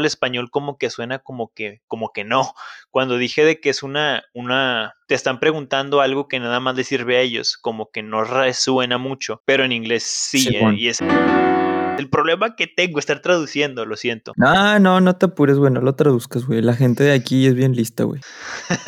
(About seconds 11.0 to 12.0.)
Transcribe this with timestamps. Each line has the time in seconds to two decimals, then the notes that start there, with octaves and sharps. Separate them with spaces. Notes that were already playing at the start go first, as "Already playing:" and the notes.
Already playing: F#2 E3
11.09 B3 D4
11.28 D4 F#4